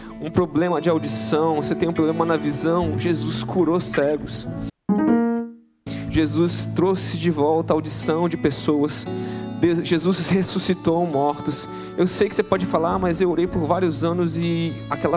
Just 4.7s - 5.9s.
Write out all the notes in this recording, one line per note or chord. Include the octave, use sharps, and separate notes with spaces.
G#3
D#4
A#3